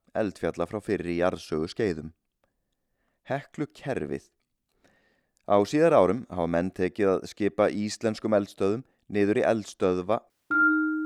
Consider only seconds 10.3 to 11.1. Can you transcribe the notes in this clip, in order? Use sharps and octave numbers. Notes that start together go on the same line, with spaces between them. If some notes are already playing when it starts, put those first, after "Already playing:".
D#4 F6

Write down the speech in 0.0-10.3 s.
eldfjalla frá fyrri jarðsögu skeiðum. Heklu kerfið Á síðar árum hafa menn tekið að skipa íslenskum eldstöðum niður í eldstöðva